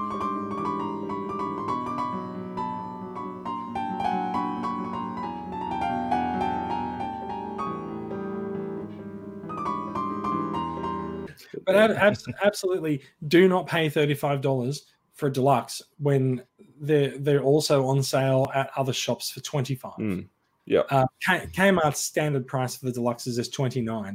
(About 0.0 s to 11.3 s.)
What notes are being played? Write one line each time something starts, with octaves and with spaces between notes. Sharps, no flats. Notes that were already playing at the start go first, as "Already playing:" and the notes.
Already playing: G#2 C6 D6
G3 C#6
C6 D6
G#2
C#6
E3 D6
B5 C#6
G#2 A#5 C6
G3
B5 C#6
G#2 D6
B5 C#6
E3
C6
B2 B5 C#6
B2 D6
B5 C#6
F#3
F#3
B2 A5 B5
B2
F#3
B5 C#6
F#3
A#2 A#5 C6
A#2
G5 A5
F#3
G5
F#5 G#5
F#3
A#2 B5 C#6
A#2
B5 C#6
F#3
C#6
A#5 C6
F#3
B5
E2 G#5 A#5
F#3
A5
A#5
E2 G5 A5
F5 G5
B2
E2 F#5 G#5
F#3
G5 A5
E2
G#5 A#5
B2
A2 G5 A5
G3
G#5 A#5
A2
C#6 D#6
E3
A2
G3
A2
E3
G#2
G3
G#2
E3
D#6
D6
G#2 B5 C#6
G3
C6 D6
G#2
C6 D6
E3
E2 A#5 C6
G3
A#5 C6
E2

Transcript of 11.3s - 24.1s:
But ab- abs- absolutely, do not pay thirty-five dollars for a deluxe when they're they're also on sale at other shops for twenty-five. Mm. Yep. Uh, K- Kmart's standard price for the deluxes is twenty-nine.